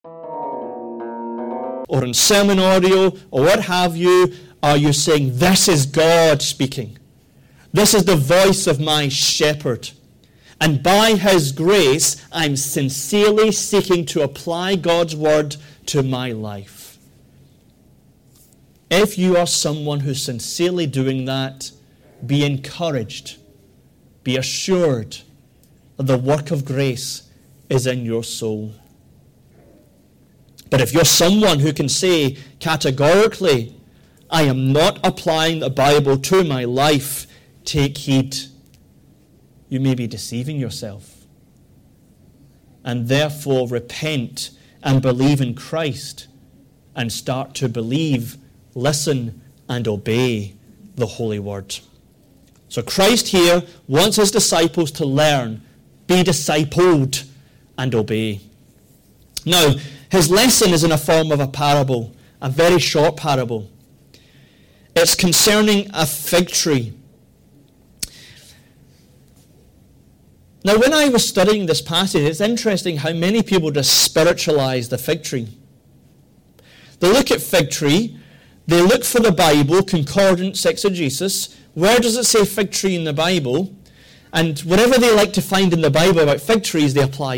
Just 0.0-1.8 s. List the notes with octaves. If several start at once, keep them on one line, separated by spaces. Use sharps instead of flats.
E3
D#3
D3
C#3
B2
A#2
A#2
B2
C3
C3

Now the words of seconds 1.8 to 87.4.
or in sermon audio or what have you, are you saying, This is God speaking? This is the voice of my shepherd. And by His grace, I'm sincerely seeking to apply God's word to my life. If you are someone who's sincerely doing that, be encouraged, be assured that the work of grace is in your soul. But if you're someone who can say categorically, I am not applying the Bible to my life, take heed. You may be deceiving yourself. And therefore, repent and believe in Christ and start to believe, listen, and obey the Holy Word. So, Christ here wants his disciples to learn, be discipled, and obey. Now, his lesson is in a form of a parable, a very short parable. It's concerning a fig tree. Now, when I was studying this passage, it's interesting how many people just spiritualize the fig tree. They look at fig tree, they look for the Bible, concordance, exegesis. Where does it say fig tree in the Bible? And whatever they like to find in the Bible about fig trees, they apply